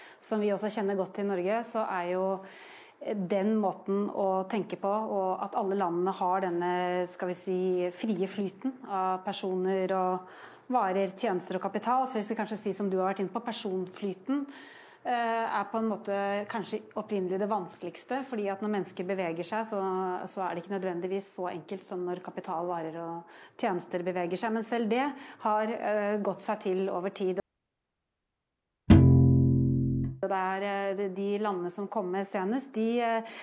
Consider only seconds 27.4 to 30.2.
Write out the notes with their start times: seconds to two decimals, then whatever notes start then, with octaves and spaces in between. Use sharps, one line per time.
28.90 F1 E4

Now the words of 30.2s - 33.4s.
Og det er uh, de landene som kommer senest, de,